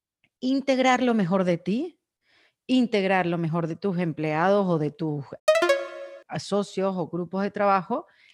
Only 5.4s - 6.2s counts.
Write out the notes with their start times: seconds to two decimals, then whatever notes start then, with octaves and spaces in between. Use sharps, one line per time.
5.48 D#5
5.55 E5
5.62 F4
5.69 C#5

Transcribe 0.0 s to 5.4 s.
integrar lo mejor de ti, integrar lo mejor de tus empleados o de tus